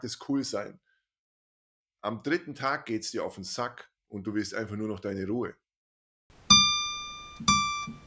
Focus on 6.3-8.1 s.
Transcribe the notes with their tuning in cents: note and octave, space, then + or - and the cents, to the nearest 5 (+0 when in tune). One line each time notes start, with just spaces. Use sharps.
D6 +25
D6 +0